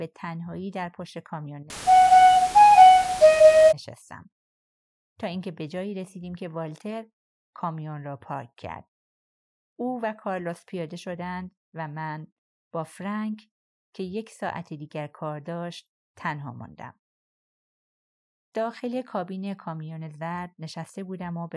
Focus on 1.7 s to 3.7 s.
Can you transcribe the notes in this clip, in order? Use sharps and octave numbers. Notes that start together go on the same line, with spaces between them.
F#5
F#5
G#5
F#5
D#5
D#5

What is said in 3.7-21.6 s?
نشستم. تا اینکه به جایی رسیدیم که والتر کامیون را پارک کرد. او و کارلوس پیاده شدند و من با فرانک که یک ساعت دیگر کار داشت تنها ماندم. داخل کابین کامیون زرد نشسته بودم و به